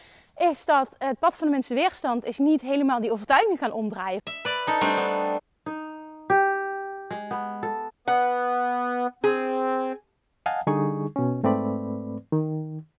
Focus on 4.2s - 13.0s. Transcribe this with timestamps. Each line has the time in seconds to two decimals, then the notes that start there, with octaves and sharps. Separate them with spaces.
4.27 E5
4.45 B4 D5
4.67 D#4 A4
4.81 G3 A3 C4 D4
4.97 B3
5.66 D#4
6.30 G4
7.11 G#3
7.31 B3
7.63 A4
8.08 B3 F#5
9.24 C4 G#4
10.46 D#5 F5 F#5 G#5 A5
10.67 D3 G3 D#4 G#4 C#6
11.16 B2 C#4
11.43 G#2 A3 C4 B4 D5 B5
12.32 D#3